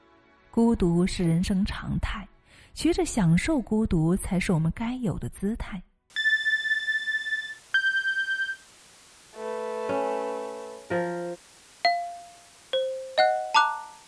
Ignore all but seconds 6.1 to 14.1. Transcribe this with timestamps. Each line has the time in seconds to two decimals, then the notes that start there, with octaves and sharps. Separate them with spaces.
6.16 A6
7.74 G6
9.36 A3 B4
9.89 C#4
10.90 F3 A#4
11.85 F5
12.73 C5
13.18 D#5 F#5 F#6
13.54 A5 A#5 D6 F#6